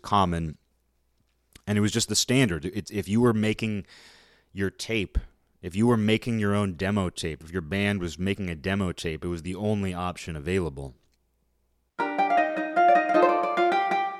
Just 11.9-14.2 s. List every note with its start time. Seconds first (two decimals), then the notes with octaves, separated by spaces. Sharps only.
11.99 D4 G4 A#4 A#5
12.18 G4 G5
12.30 F5
12.37 D#4 D#5
12.57 D#4 D#5
12.76 F4 F5
12.88 D5
12.95 D#4 D#5
13.09 F5
13.14 D#4 F4 A4 D#5
13.22 C5
13.29 D5
13.43 D5
13.57 F4 F5
13.72 G4 G5
13.91 G4 G5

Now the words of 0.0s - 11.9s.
common and it was just the standard. It, if you were making your tape, if you were making your own demo tape, if your band was making a demo tape, it was the only option available.